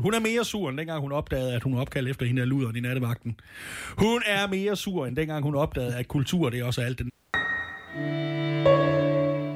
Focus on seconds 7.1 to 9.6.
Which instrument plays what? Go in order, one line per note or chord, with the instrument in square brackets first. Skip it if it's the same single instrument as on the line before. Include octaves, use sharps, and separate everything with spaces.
[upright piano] A#6
[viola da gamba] D3 E4
[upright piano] C#5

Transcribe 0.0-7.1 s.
Hun er mere sur, end dengang hun opdagede, at hun opkaldte efter hende af luderen i nattevagten. Hun er mere sur, end dengang hun opdagede, at kultur, det er også alt den